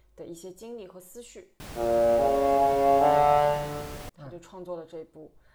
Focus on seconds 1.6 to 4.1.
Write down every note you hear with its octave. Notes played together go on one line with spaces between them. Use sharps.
A#2
C#3
C#3
D3